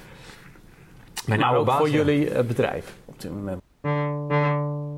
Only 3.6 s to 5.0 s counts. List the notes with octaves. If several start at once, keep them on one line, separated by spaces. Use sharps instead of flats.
D3
D3